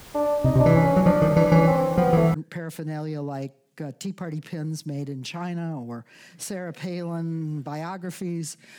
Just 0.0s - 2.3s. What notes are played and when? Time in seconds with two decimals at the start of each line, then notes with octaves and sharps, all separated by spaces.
0.14 D4
0.44 C3 D#4
0.55 C3
0.60 D4
0.66 E3
0.75 C#4
0.96 F#3
1.06 F3 D4
1.22 D#3
1.36 E3 D4
1.51 E3 C#4
1.67 C4
1.98 F3 B3
2.13 E3 A3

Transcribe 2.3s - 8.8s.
paraphernalia like uh, Tea Party pins made in China or Sarah Palin biographies